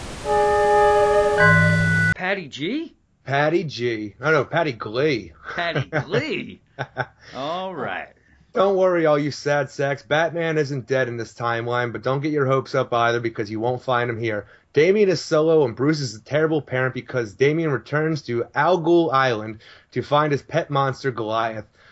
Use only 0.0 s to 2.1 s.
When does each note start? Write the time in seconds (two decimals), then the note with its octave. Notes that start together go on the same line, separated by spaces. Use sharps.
0.24 G#4 D5
1.38 G#2 E3 F#6 B6